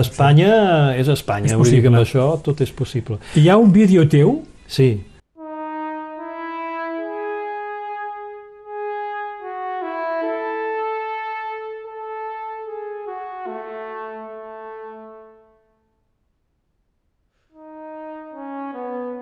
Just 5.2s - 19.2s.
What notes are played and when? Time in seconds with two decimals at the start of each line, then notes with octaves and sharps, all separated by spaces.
5.38 D#4
6.19 E4
6.99 G#4
8.62 G#4
9.42 F#4
9.82 E4
10.23 A4
11.86 A4
12.67 G#4
13.07 F#4
13.47 A3
14.28 A3
17.52 D#4
18.33 C#4
18.74 B3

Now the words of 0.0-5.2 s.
Espanya és Espanya, És vull dir que amb això tot és possible. Hi ha un vídeo teu Sí,